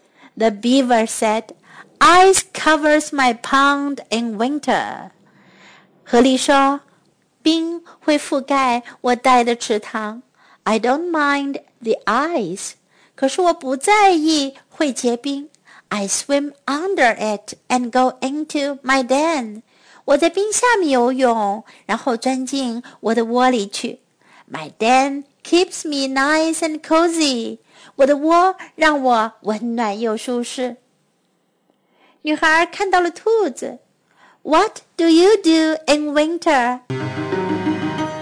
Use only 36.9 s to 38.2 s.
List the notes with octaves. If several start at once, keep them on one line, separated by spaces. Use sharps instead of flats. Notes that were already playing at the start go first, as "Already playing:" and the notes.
Already playing: C3
G#2
D#3
F#3
G#2
G#2
D#3
D#4